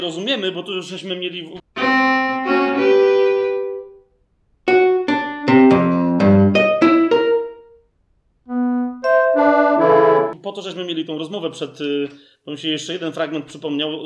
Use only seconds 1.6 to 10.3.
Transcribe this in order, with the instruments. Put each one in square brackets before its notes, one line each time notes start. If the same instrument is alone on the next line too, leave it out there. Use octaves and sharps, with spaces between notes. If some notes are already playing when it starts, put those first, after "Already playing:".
[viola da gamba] C4
A#3 C#4 F#4
G4 B4
[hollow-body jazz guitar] F#4
D4
C3
F2
G2
D#5
E4
A#4
[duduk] B3
[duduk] C5 [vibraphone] E5
[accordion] D4 [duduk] B4
[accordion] C#3 E3 E4 [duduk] A4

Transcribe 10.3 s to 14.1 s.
po to żeśmy mieli tą rozmowę przed, to mi się jeszcze jeden fragment przypomniał.